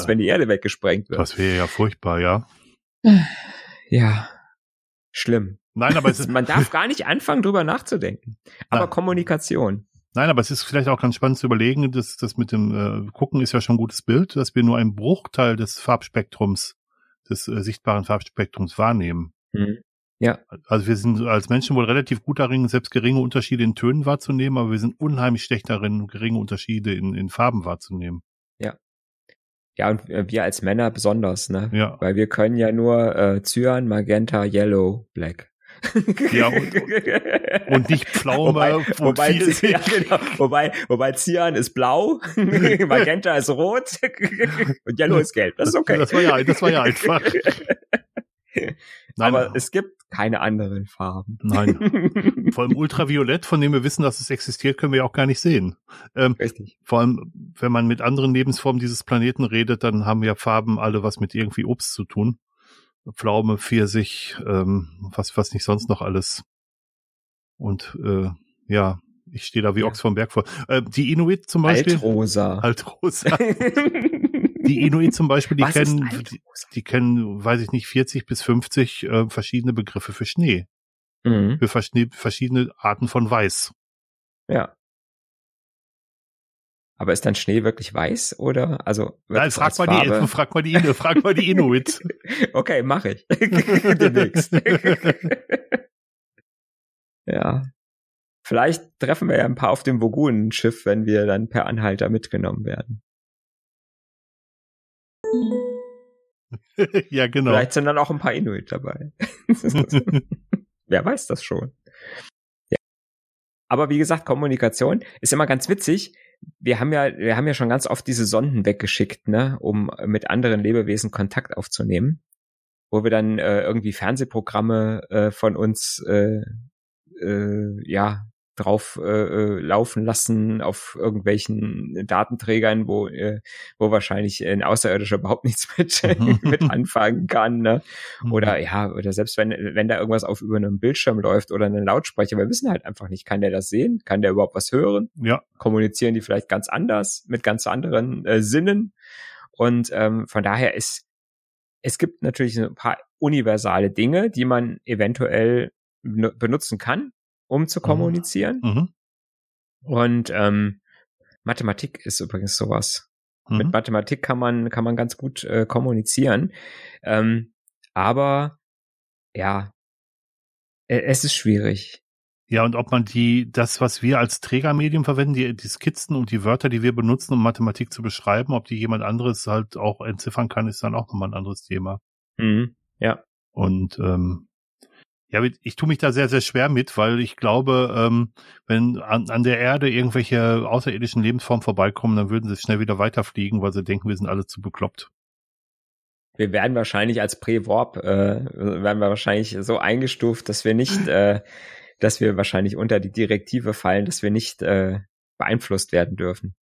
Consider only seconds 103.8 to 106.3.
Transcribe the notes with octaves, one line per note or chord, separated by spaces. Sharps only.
A4
B3
A3
B4